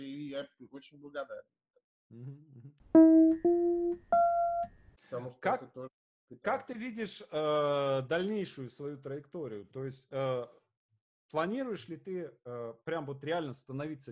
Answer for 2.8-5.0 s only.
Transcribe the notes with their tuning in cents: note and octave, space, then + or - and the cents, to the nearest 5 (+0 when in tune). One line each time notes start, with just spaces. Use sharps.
E4 -40
F4 -15
F5 -30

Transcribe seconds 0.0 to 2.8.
и я очень благодарен. Угу,